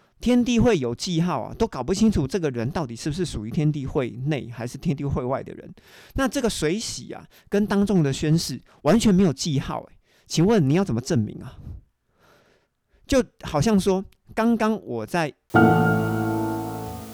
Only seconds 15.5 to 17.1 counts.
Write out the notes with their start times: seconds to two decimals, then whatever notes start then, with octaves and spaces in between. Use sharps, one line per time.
15.54 A1 E3 A3 A#3 F#5 F6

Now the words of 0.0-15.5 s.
天地会有记号啊，都搞不清楚这个人到底是不是属于天地会内还是天地会外的人。那这个水洗啊，跟当众的宣誓完全没有记号，诶，请问你要怎么证明啊？就好像说，刚刚我在